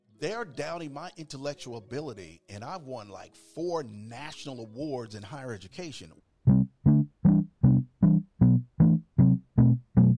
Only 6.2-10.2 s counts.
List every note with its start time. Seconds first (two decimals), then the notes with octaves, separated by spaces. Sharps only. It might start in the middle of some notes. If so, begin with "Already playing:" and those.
6.47 C3 G3 C4
6.86 D3 A3 D4
7.25 E3 G3 B3 D4
7.63 C3 G3 B3 D4
8.02 E3 G3 D4
8.41 B2 F#3 B3
8.80 E3 A3 D4
9.18 C3 F#3 C4
9.58 B2 A3 C4
9.97 B2 F#3 A3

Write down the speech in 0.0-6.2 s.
they're doubting my intellectual ability and I've won like four national awards in higher education,